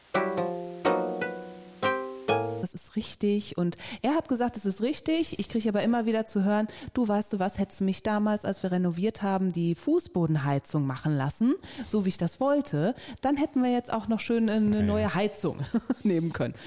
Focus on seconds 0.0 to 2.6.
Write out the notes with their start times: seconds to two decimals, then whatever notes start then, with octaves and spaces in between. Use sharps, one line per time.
0.14 F#3 G3 E4 F#4 G4
0.37 F3
0.85 F3 F#3 A#3 B3 D#4 F#4
1.21 B4
1.83 C4 G4 C5 G5
2.28 A2 A#3 G#5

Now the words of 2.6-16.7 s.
das ist richtig? Und er hat gesagt, es ist richtig. Ich kriege aber immer wieder zu hören, du weißt du was, hättest du mich damals, als wir renoviert haben, die Fußbodenheizung machen lassen, so wie ich das wollte, dann hätten wir jetzt auch noch schön eine neue Heizung nehmen können.